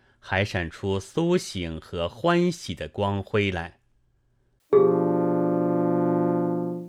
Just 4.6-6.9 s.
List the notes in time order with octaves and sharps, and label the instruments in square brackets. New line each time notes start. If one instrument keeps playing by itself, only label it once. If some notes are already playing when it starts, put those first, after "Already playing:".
[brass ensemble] B2 F3 D4 [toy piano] G4 [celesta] G#4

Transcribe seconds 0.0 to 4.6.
还闪出苏醒和欢喜的光辉来。